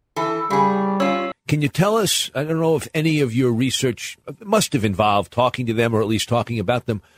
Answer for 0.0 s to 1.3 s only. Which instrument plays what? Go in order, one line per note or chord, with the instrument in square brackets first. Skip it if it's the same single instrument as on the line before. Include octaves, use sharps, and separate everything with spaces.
[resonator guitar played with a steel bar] E3 A4
[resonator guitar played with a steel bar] C#3 G#4 [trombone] G3
[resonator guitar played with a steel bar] C#4 F4 [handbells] C#5 E6